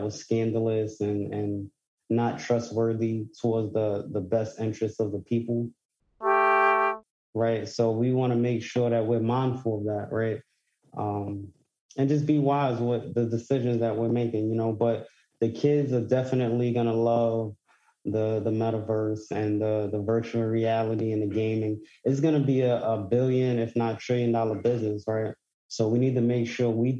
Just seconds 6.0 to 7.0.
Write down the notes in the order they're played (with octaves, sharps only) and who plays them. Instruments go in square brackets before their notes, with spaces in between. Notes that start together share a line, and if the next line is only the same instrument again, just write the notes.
[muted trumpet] A3 [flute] G4